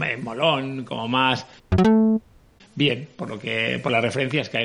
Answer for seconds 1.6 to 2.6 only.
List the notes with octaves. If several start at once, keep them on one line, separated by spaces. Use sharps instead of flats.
F#2
F#3
A3